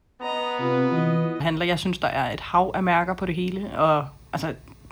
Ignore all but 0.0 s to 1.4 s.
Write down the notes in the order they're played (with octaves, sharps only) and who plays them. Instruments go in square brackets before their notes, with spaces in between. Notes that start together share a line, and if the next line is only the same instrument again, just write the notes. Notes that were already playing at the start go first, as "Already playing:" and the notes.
[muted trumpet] B3 [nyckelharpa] D#5 A#5
[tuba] C3 [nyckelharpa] F4 B4
[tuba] E3 [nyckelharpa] D#5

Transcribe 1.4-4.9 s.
handler. Jeg synes, der er et hav af mærker på det hele, og altså,